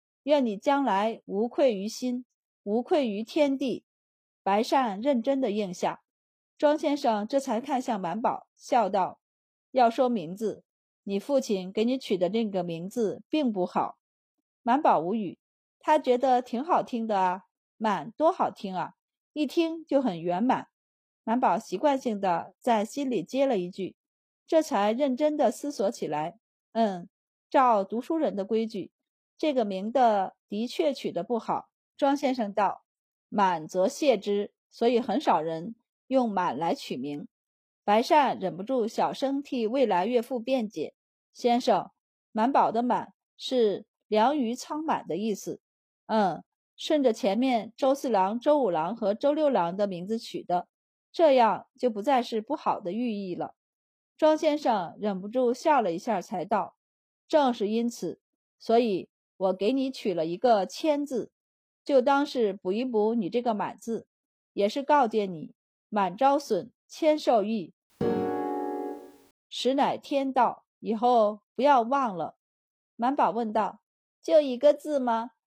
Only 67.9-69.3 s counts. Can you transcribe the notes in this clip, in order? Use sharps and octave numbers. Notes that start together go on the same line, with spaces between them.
A#3 C#4 D4 F#4 G#4 A4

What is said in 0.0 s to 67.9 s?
愿你将来无愧于心，无愧于天地。白善认真的应下，庄先生这才看向满宝，笑道：“要说名字，你父亲给你取的那个名字并不好。”满宝无语，他觉得挺好听的啊，满多好听啊，一听就很圆满。满宝习惯性的在心里接了一句，这才认真的思索起来。嗯，照读书人的规矩，这个名的的确取得不好。庄先生道。满则谢之，所以很少人用满来取名。白善忍不住小声替未来岳父辩解：“先生，满宝的满是良于仓满的意思。嗯，顺着前面周四郎、周五郎和周六郎的名字取的，这样就不再是不好的寓意了。”庄先生忍不住笑了一下，才道：“正是因此，所以我给你取了一个谦字。”就当是补一补你这个满字，也是告诫你满招损，谦受益，